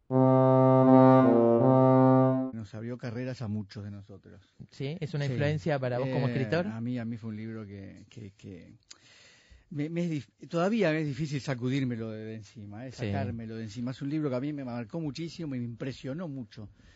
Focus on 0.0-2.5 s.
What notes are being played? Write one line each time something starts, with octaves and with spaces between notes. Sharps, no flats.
C3
C3
A#2
C3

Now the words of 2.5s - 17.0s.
nos abrió carreras a muchos de nosotros. sí, es una Sí. influencia para vos como Eh, escritor. A mí, a mí fue un libro que, que, que me, me es dif- todavía me es difícil sacudírmelo de, de encima, eh, Sí. sacármelo de encima. Es un libro que a mí me marcó muchísimo, me impresionó mucho